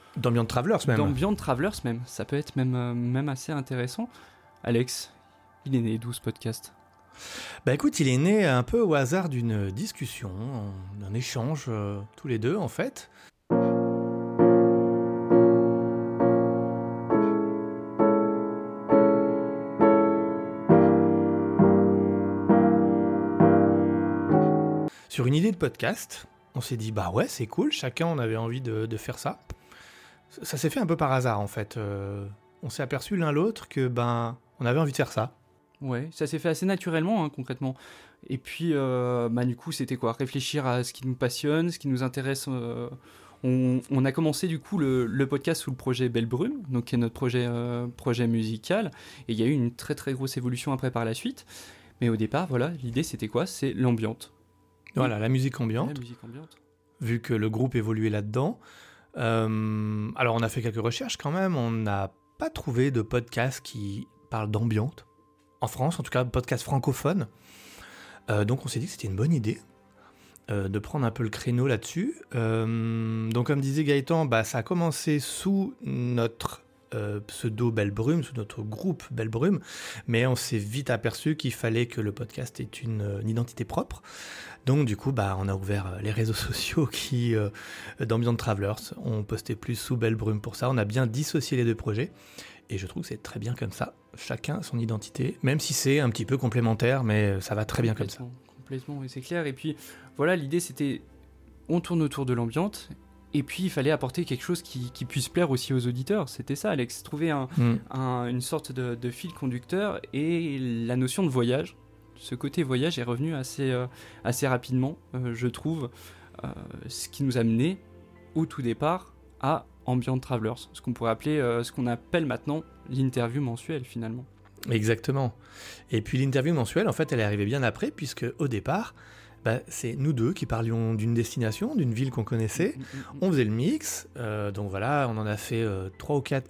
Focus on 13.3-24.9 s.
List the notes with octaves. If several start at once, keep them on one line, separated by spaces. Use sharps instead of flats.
A#2 F3 A#3 C#4
A#2 F3 A#3 C#4
A#2 F3 A#3 C#4
A#2 F3 A#3 C#4
G#3 C#4 E4 A4 C#5
G#3 C#4 E4 A4 C#5
G#3 C#4 E4 A4 C#5
G#3 C#4 E4 A4 C#5
G2 E3 G3 A#3
G2 E3 G3 A#3
G2 E3 G3 A#3
G2 E3 G3 A#3
D#3 G#3 C#4 F#4